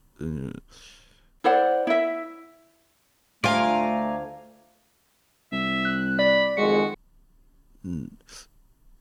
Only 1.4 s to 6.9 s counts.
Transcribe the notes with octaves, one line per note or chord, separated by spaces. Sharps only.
E4 C5 D5 F#5
E4 E5
D2 A3 F4 D5 F5 G#5 A#5
C2 E5
F#6
D5 B5
F2 D#3 G#3 F#4 C#7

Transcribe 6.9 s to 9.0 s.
嗯，